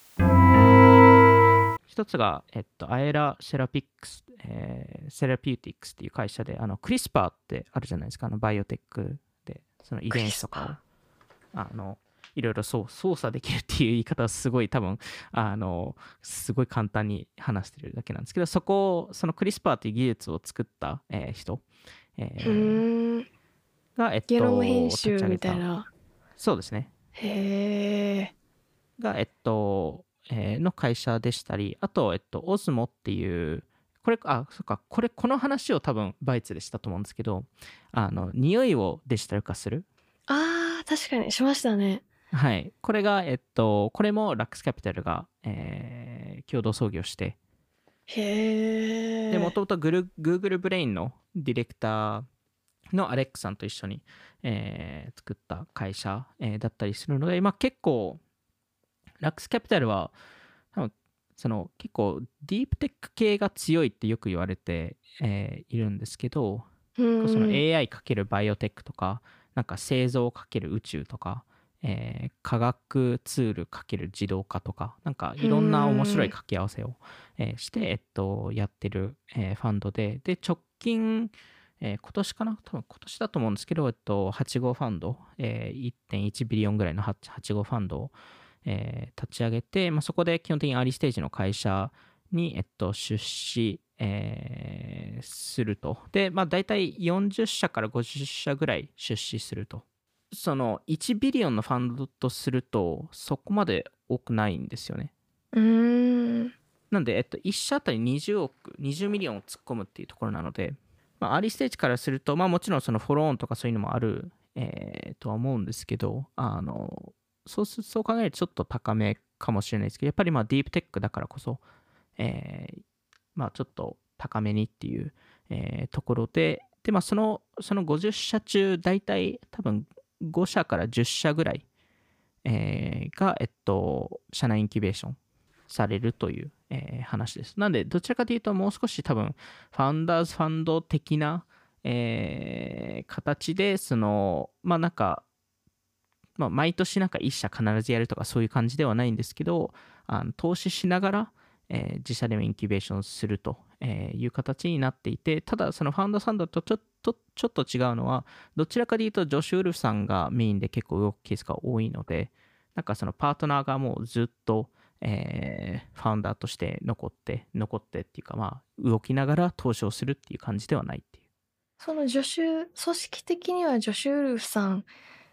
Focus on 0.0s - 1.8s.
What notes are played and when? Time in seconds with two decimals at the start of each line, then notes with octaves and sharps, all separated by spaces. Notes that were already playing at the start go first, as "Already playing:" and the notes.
0.19 F#2 F3 C4 E4
0.54 G#2 A#4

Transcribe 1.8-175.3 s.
一つが、えっと、アエラセラピューティックス、えーセラピューティックスっていう会社で、あの、クリスパーってあるじゃないですか、あの、バイオテックで、その遺伝子とかを、あの、いろいろそう操作できるっていう言い方はすごい多分、あの、すごい簡単に話してるだけなんですけど、そこを、そのクリスパーっていう技術を作った、えー人、えうー。が、えっと、ゲノム編集みたいな。そうですね。へえ。が、えっと、えーの会社でしたり、あと、えっと、オズモっていう、これ、あ、そっか、これ、この話を多分、バイツでしたと思うんですけど、あの、匂いをデジタル化する。ああ、確かにしましたね。はい。これが、えっと、これもラックスキャピタルが、えー共同創業して、へえ。で、もともとグル Google ブレインのディレクター のアレックさんと一緒に、えー作った会社、えーだったりするので、まあ結構、ラックスキャピタルは、多分その結構ディープテック系が強いってよく言われて、えーいるんですけど、うん、その AI かけるバイオテックとか、なんか製造かける宇宙とか、えー科学ツールかける自動化とか、なんかいろんな面白い掛け合わせを、えーして、えっと、やってる、えーファンドで、で、直近、えー今年かな？多分今年だと思うんですけど、えっと、8号ファンド、えー1.1ビリオンぐらいの 8, 8号ファンドを、えー立ち上げて、まあ、そこで基本的にアーリーステージの会社に、えっと、出資、えーすると。で、まあ、大体40社から50社ぐらい出資すると。その1ビリオンのファンドとすると、そこまで多くないんですよね。うーん。なんで、えっと、1社あたり20億、20 million を突っ込むっていうところなので、まあ、アーリーステージからすると、まあ、もちろんその follow-on とかそういうのもある、えーとは思うんですけど、あの、そうそう考えるとちょっと高めかもしれないですけど、やっぱりまあディープテックだからこそ、えーまあちょっと高めにっていう、えーところで、で、まあその、その50社中、大体多分 5社から10社ぐらい、えーが、えっと、社内インキュベーションされるという、えー話です。なんで、どちらかというと、もう少し多分、ファウンダーズファンド的な、えー形で、その、まあなんか、まあ、毎年なんか1社必ずやるとかそういう感じではないんですけど、あの投資しながら、えー自社でもインキュベーションするとえいう形になっていて、ただそのファウンダーさんだとちょっと、ちょっと違うのは、どちらかで言うとジョシュ・ウルフさんがメインで結構動くケースが多いので、なんかそのパートナーがもうずっと、えーファウンダーとして残って、残ってっていうかまあ動きながら投資をするっていう感じではないっていう。その助手、組織的にはジョシュ・ウルフさん